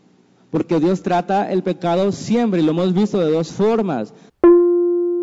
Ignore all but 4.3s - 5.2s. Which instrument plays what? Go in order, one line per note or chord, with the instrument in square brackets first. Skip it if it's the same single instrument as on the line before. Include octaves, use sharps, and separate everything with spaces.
[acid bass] F4